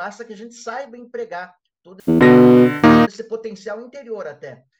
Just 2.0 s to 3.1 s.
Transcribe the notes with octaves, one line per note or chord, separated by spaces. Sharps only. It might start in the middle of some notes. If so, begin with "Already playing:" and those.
E2
B2 D3 A#6
D#2 A#2 A#3 D#4